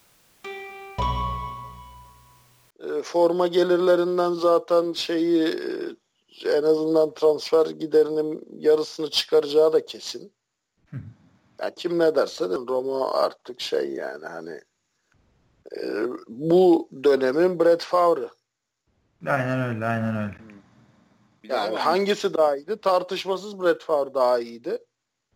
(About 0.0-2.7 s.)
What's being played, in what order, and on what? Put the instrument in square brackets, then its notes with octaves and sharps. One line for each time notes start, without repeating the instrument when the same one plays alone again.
[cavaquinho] G4
[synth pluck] B1 [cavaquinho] B5 C#6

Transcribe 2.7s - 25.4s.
E, forma gelirlerinden zaten şeyi e, en azından transfer giderinin yarısını çıkaracağı da kesin. Hı. Ya kim ne derse de Roma artık şey yani hani e, bu dönemin Brett Favre. Aynen öyle, aynen öyle. yani hangisi daha iyiydi? Tartışmasız Brett Favre daha iyiydi.